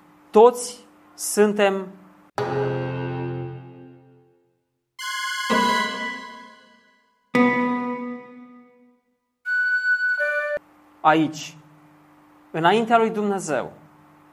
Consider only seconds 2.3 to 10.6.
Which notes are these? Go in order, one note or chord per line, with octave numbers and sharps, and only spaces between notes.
F2 C3 G#3 C#5 G#5
C6 F#6 G#6
G#3 A#3 C4 B5
B3
F#6
D5